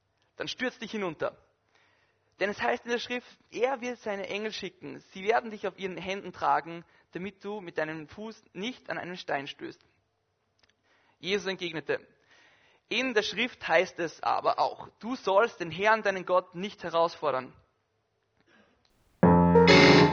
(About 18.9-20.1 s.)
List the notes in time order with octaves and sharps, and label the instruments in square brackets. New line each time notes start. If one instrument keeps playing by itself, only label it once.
[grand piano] F2
[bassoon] A#4
[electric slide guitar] D3 F#4 G#4 [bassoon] C#4